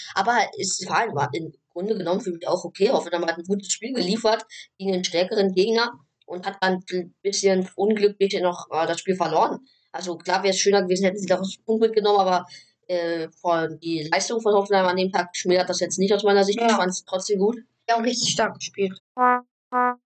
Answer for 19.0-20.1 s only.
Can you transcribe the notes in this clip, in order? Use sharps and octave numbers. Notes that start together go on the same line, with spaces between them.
B3
B3